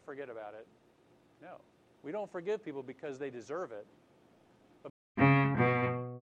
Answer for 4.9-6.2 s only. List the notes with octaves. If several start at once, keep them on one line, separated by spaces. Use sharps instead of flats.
C#3
B2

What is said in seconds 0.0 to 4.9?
of forget about it. No. We don't forgive people because they deserve it, but